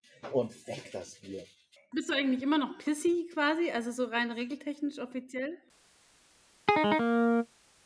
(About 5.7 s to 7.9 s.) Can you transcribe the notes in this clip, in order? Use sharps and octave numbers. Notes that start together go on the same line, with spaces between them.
G#4
D#4
G#3
D#4
A#3